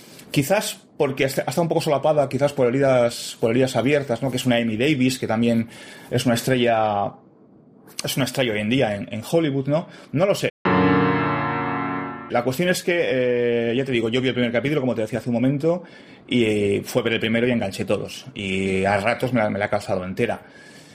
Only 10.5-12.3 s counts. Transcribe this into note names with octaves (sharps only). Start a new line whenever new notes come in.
F#2 A#2 D3 A#3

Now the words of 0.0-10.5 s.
quizás porque ha estado un poco solapada quizás por heridas por heridas abiertas no que es una Amy Davis que también es una estrella es una estrella hoy en día en, en, Hollywood, ¿no? No lo sé.